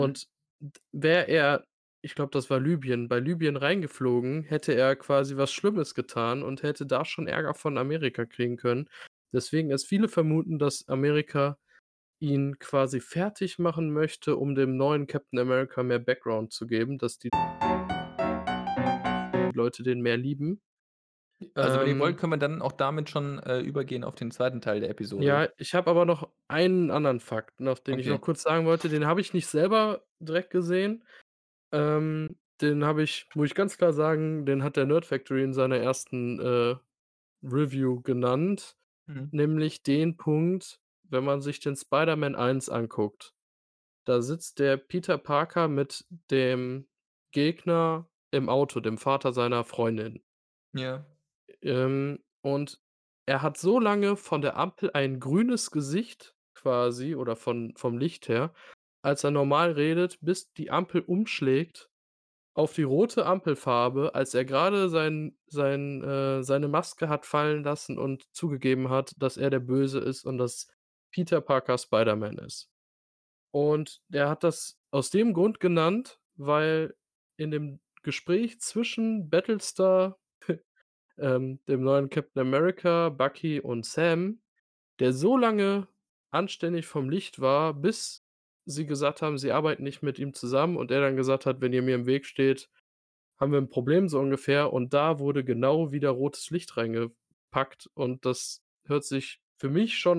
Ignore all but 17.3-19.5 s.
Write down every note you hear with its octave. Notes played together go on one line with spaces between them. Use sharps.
E1 A5
D#2 D#3 F#3 A5
E1 F#5
D#2 D#3 F#3 E5
B1 F#5
G5
B2 F#3 C4
G5
B1 F#5
B2 F#3 C4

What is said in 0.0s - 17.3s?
Und wäre er ich glaube, das war Libyen bei Libyen reingeflogen, hätte er quasi was Schlimmes getan und hätte da schon Ärger von Amerika kriegen können. Deswegen ist viele vermuten, dass Amerika ihn quasi fertigmachen möchte, um dem neuen Captain America mehr Background zu geben, dass die